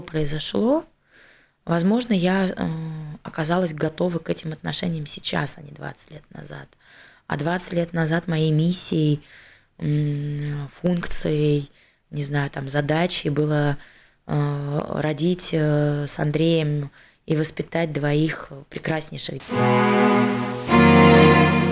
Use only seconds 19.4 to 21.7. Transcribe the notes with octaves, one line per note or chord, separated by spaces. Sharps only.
B2 G#3 B3
F2 D#3 F#3 A#3 F4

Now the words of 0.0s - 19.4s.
произошло. Возможно, я э, оказалась готова к этим отношениям сейчас, а не 20 лет назад. А 20 лет назад моей миссией, функцией, не знаю, там, задачей было э, родить с Андреем и воспитать двоих прекраснейших